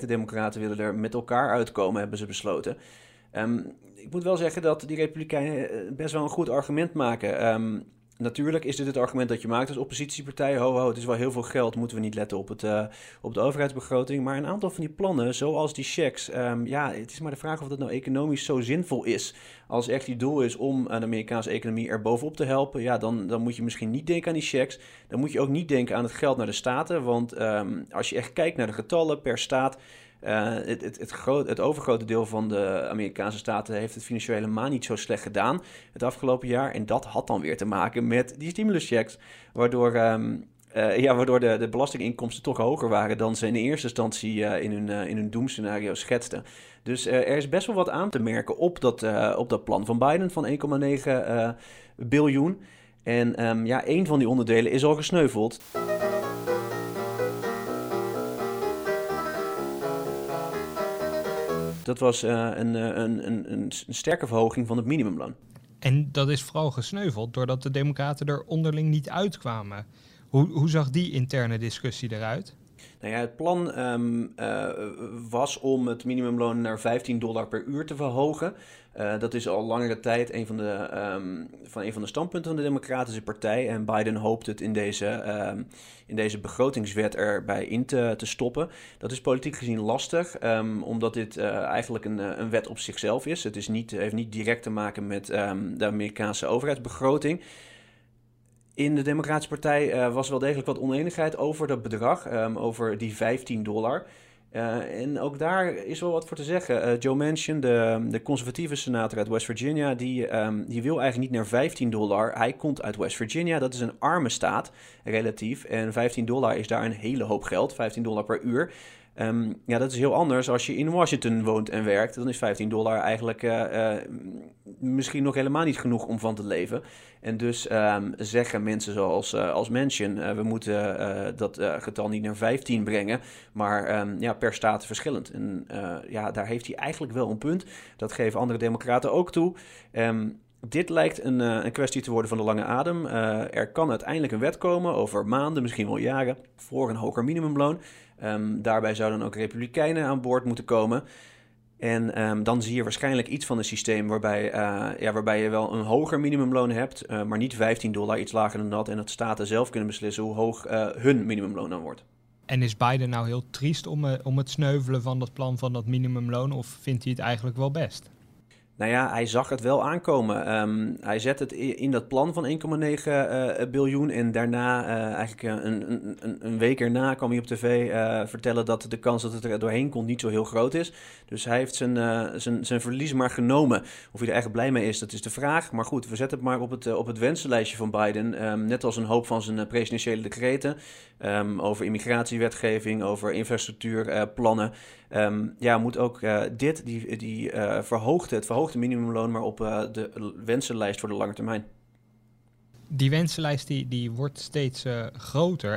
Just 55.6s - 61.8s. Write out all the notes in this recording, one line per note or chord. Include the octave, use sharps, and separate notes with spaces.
A#1 E5
D#5
A#2 G3 D#5
D#5
A#1 C#5
A#2 G3 B4
A#1 A#4
A#2 G3
A#1 B4
A#2 G3 A#4
B1
A#2 G3
B1
A#2 G3
D#2 G#4
D#3 G3 G4
D#2 G4
E4
D#4
D#3 G3 E4
C#2
C#3 E3
C#2
C#3 E3
D#2 G#4
D#3 G3 E4
D#2 D#4
D#4
D#3 G3 A#4
A#4
E2 C#5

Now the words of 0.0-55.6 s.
De Democraten willen er met elkaar uitkomen, hebben ze besloten. Ik moet wel zeggen dat die Republikeinen best wel een goed argument maken. Um, natuurlijk is dit het argument dat je maakt als oppositiepartij. Ho, ho, het is wel heel veel geld, moeten we niet letten op, het, uh, op de overheidsbegroting. Maar een aantal van die plannen, zoals die checks, um, ja, het is maar de vraag of dat nou economisch zo zinvol is. Als echt die doel is om de Amerikaanse economie er bovenop te helpen, ja, dan, dan moet je misschien niet denken aan die checks. Dan moet je ook niet denken aan het geld naar de staten. Want um, als je echt kijkt naar de getallen per staat. Uh, het, het, het, het, overgrote deel van de Amerikaanse staten heeft het financieel helemaal niet zo slecht gedaan het afgelopen jaar. En dat had dan weer te maken met die stimuluschecks, waardoor, um, uh, ja, waardoor de, de, belastinginkomsten toch hoger waren dan ze in eerste instantie uh, in, hun, in hun doemscenario schetsten. Dus er is best wel wat aan te merken op dat, op dat plan van Biden van 1,9 biljoen. En um, ja, een van die onderdelen is al gesneuveld.